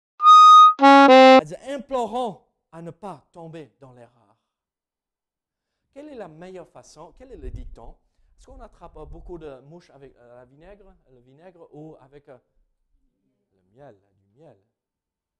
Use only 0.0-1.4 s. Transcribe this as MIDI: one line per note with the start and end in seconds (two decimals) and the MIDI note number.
0.22 0.64 87
0.81 1.07 61
1.08 1.37 60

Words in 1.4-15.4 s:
implorons à ne pas tomber dans l'erreur. Quelle est la meilleure façon, quel est le dicton? Est-ce qu'on attrape beaucoup de mouches avec euh, vinaigre, le vinaigre ou avec euh, le miel, du miel?